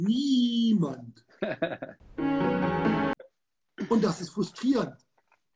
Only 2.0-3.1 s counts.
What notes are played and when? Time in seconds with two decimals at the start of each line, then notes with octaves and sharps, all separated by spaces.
2.18 D#3 C#4
2.40 F#3 B3
2.62 E2 C#4
2.85 D#3 A3